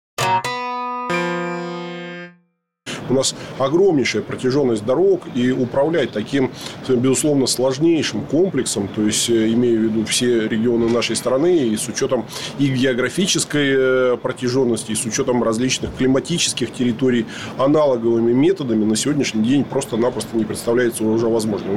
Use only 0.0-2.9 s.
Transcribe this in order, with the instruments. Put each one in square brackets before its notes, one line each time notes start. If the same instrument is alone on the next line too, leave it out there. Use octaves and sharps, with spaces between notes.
[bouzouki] A#2 E3 F#3
B3
[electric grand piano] F3 D7